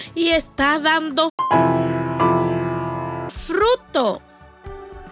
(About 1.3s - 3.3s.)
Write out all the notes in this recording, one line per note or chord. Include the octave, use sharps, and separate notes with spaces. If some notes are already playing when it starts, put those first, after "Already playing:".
C6
F2 C3 E3 G#5 B5
F2 C3 E3 B5 D6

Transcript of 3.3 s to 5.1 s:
fruto.